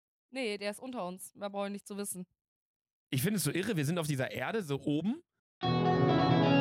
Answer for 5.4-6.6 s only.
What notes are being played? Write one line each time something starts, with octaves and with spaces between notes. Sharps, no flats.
E1 F#4
G#3
F#4
C#3
E2 E4
E1 F#4
E4
G#3 C#4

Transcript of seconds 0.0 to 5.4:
Nee, der ist unter uns. Brauche ich nicht zu wissen. Ich finde es so irre, wir sind auf dieser Erde so oben